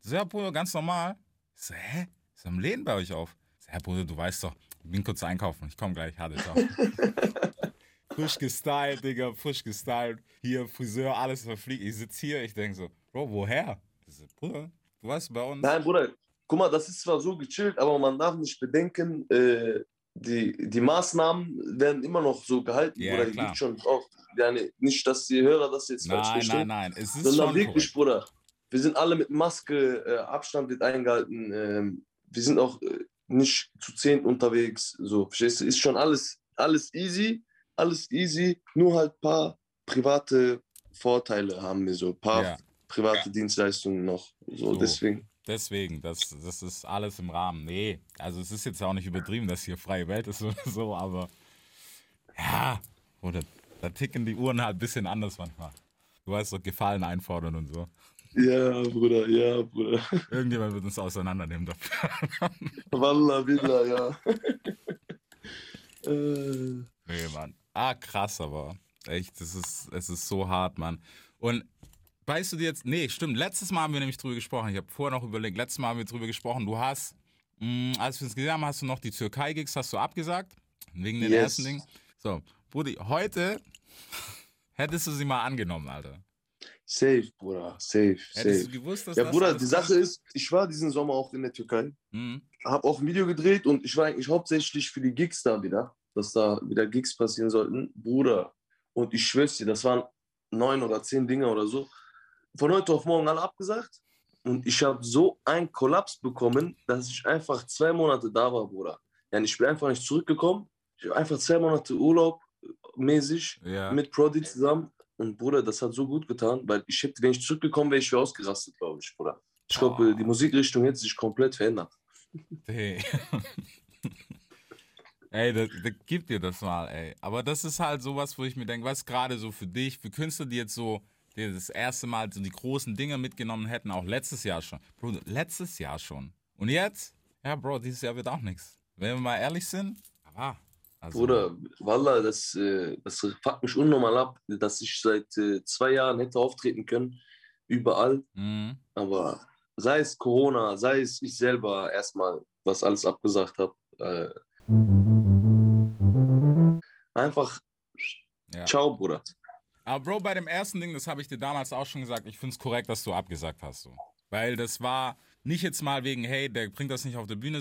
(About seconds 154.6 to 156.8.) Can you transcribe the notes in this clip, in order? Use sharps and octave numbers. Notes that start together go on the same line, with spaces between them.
A2
G2
A2
G2
A2
G2
C3
C3
D3
E3